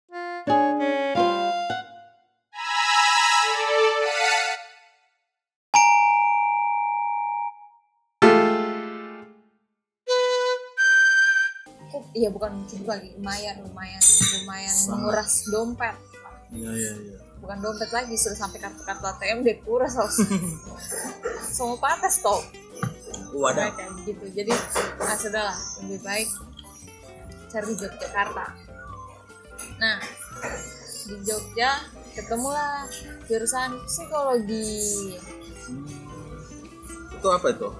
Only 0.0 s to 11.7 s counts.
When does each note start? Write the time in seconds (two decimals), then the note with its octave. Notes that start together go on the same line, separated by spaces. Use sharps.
0.11 F4
0.47 D4 G#4 C#5
0.79 C#4
1.15 G3 F4 C5 F5
1.70 F#5
2.52 G#5 A#5 B5 E6
3.41 A4 D5
3.97 F5 F#5 A5 B6 C#7 D#7
5.74 G#5 A#5 D7
8.22 G#3 A3 F4 G4 A4
10.07 B4
10.78 G6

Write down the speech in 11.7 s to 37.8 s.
cukup iya bukan cukup lagi lumayan lumayan lumayan Sangat. menguras dompet. Iya iya iya. Bukan dompet lagi sudah sampai kartu-kartu ATM dia kuras semua patah stop wadah. Kayak gitu. Jadi ah sudahlah lebih baik cari di Yogyakarta. Nah di Jogja ketemulah jurusan psikologi. Hmm. itu apa itu?